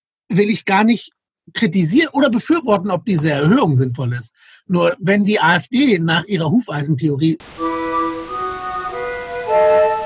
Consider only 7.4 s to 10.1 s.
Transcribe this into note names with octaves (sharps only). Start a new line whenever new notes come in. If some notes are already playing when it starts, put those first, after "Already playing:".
E4 B4 D6
F#4 D#6
B4 F5
A4 D#5 A5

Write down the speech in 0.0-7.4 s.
will ich gar nicht kritisieren oder befürworten, ob diese Erhöhung sinnvoll ist. Nur wenn die AfD nach ihrer Hufeisentheorie